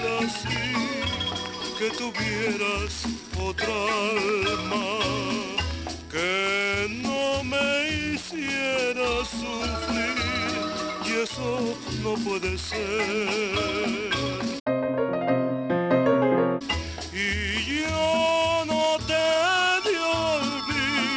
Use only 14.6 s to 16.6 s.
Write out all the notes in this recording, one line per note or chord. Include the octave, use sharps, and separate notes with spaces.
C3 C5 D#5
C3 C5 D#5
C5
A#4 C#5
F3
D#5
F5
C3 C5 D#5
C3
F3
C3 C5 D#5
A#4 C#5
C3
G#4 C5
F3
A#4 C#5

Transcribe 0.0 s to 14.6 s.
así, que tuvieras otra alma, que no me hiciera sufrir y eso no puede ser.